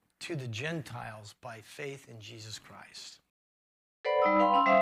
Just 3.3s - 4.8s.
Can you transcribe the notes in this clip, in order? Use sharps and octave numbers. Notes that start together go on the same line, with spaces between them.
A4 B4 C5 D5 F#5 B5
G3 D#4 D5 B5 D#6 E6
B4 F5 G5 B5 C6
C#4 C6 E6
G3 C5 E5 F5 D#6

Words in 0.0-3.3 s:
to the Gentiles by faith in Jesus Christ.